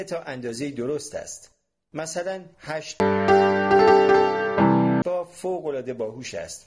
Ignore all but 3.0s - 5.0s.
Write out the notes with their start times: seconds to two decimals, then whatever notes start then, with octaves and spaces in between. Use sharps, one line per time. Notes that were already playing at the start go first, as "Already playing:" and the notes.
Already playing: G2 G3 A4
3.28 G4
3.71 G4
3.79 A4
3.87 G4
4.09 G4
4.14 A4
4.58 C3 E3 G3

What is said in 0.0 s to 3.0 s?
تا اندازه درست است. مثلا هشت